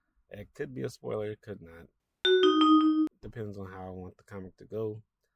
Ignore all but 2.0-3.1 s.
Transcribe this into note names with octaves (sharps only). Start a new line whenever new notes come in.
F#4
D#4
D#4
D#4